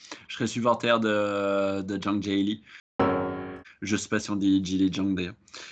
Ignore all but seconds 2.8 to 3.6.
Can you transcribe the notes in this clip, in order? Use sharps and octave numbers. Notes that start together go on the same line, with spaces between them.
G#1 F#2 C#4 A#4 E6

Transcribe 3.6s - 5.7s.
Je sais pas si on dit Jili Zhang d'ailleurs